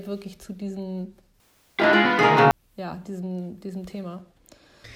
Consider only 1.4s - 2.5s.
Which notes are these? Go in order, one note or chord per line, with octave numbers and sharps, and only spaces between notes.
D4 E4 F4 G4 D#5
G#3 F4 D5
B3
D2 D#3 G#4 A#4
C#3 A#3 F#4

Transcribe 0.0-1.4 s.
wirklich zu diesem,